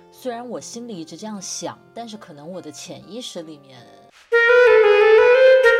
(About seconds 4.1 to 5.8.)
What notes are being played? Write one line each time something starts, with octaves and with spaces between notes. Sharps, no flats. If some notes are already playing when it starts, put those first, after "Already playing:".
A#4
B4
A4
G#4
A4
B4
C5
A#4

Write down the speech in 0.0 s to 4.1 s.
虽然我心里一直这样想，但是可能我的潜意识里面